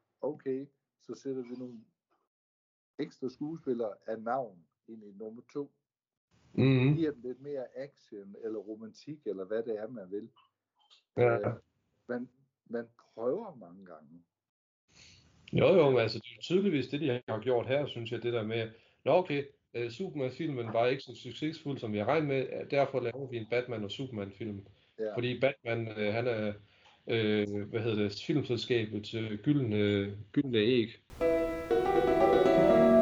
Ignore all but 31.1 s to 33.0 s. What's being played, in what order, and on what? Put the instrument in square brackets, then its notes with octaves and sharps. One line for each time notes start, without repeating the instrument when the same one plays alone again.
[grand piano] E4 [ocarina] B4
[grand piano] F#4 [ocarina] A#4
[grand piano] G4
[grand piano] F#4 [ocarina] B4
[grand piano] E4
[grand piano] G4 [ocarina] C#5
[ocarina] B4
[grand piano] F#4 [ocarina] C#5
[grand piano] E4 [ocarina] C#5
[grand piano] F#3 [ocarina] D5
[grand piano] A#3 [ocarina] E5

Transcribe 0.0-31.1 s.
Okay, så sætter vi nogle ekstra skuespillere af navn ind i nummer to. Mm-hmm. Giver dem lidt mere action eller romantik, eller hvad det er, man vil. Ja. Øh, man, man prøver mange gange. Jo, jo, men altså, det er tydeligvis det, de har gjort her, synes jeg, det der med, nå okay, uh, Superman-filmen var ikke så succesfuld, som vi har regnet med, derfor laver vi en Batman- og Superman-film. Ja. Fordi Batman, uh, han er, uh, hvad hedder det, filmselskabets uh, gyldne, gyldne æg.